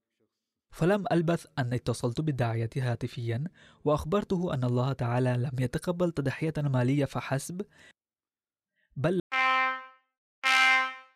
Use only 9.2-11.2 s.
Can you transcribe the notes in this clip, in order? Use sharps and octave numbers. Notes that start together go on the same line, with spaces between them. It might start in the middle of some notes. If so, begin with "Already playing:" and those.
C4
C4